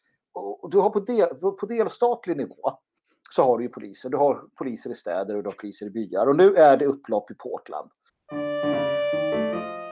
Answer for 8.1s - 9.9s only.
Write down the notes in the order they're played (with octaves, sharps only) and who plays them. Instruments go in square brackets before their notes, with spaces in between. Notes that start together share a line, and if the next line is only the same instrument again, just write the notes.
[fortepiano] D3 [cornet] D5
[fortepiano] D3
C#3
D#3
A3
[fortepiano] F3 [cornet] D#5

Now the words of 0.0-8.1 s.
och du har på, del, på delstatlig nivå så har du ju poliser. Du har poliser i städer och du har poliser i byar. Och nu är det upplopp i Portland.